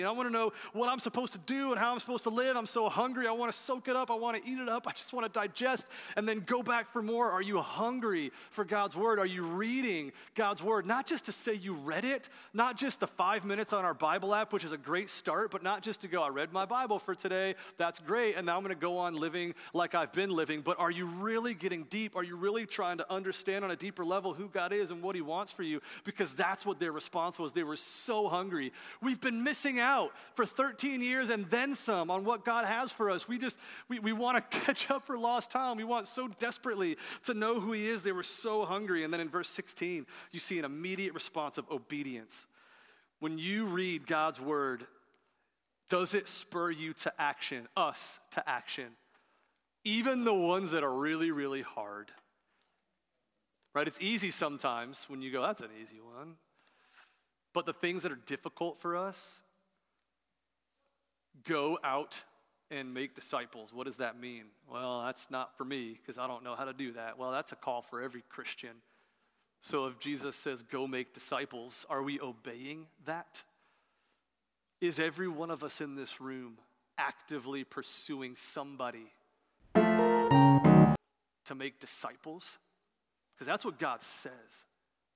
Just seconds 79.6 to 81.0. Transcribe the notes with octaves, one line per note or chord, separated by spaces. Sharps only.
F3 A3 E5
A#4
C#3 G5 A#5
D2 D#3 F#3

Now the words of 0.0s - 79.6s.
And I want to know what I'm supposed to do and how I'm supposed to live. I'm so hungry. I want to soak it up. I want to eat it up. I just want to digest and then go back for more. Are you hungry for God's word? Are you reading God's word? Not just to say you you read it, not just the five minutes on our Bible app, which is a great start, but not just to go, I read my Bible for today, that's great, and now I'm going to go on living like I've been living, but are you really getting deep? Are you really trying to understand on a deeper level who God is and what He wants for you? Because that's what their response was. They were so hungry. We've been missing out for 13 years and then some on what God has for us. We just, we, we want to catch up for lost time. We want so desperately to know who He is. They were so hungry. And then in verse 16, you see an immediate response of obedience. When you read God's word, does it spur you to action, us to action? Even the ones that are really, really hard. Right? It's easy sometimes when you go, that's an easy one. But the things that are difficult for us, go out and make disciples. What does that mean? Well, that's not for me because I don't know how to do that. Well, that's a call for every Christian. So if Jesus says, go make disciples, are we obeying that? Is every one of us in this room actively pursuing somebody